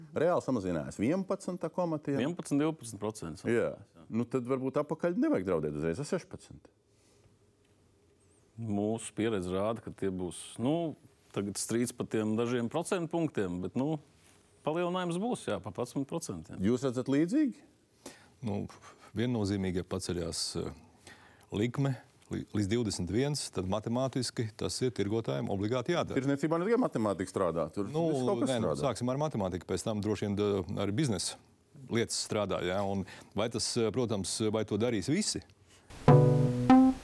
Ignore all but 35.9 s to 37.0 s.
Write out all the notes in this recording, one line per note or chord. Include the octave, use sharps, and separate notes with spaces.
B2 D3 B3
C4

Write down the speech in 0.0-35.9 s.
reāli samazinājās 11 ar komatiem. 11, 12%. Jā. Nu, tad varbūt apakaļ nevajag draudēt uzreiz ar 16. Mūsu pieredze rāda, ka tie būs nu, strīds par tiem dažiem procentu punktiem, bet nu, palielinājums būs jā, pa 11%. Jā. Jūs redzat līdzīgi? Nu, viennozīmīgi, ja paceļās uh, likme līdz 21, tad matemātiski tas ir tirgotājiem obligāti jādara. Tirzniecībā ne tikai matemātika strādā. Tur nu, nē, nu, sāksim ar matemātiku, pēc tam droši vien arī biznesa lietas strādā. Ja? Un vai tas, protams, vai to darīs visi?